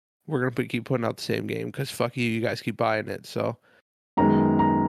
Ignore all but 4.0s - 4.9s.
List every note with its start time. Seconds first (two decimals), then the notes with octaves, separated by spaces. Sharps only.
4.17 F#2 D#3 G#3 B3 A#5
4.59 A#5